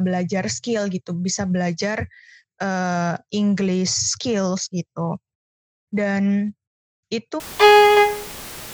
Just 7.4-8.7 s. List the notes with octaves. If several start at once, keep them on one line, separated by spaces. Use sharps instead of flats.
G#4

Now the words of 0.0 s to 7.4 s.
belajar skill gitu, bisa belajar uh, English skills gitu. Dan itu